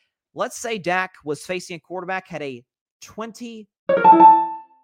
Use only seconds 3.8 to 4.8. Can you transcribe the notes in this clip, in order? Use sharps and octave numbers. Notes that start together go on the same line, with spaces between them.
C#5
A#4
A5
E4
A5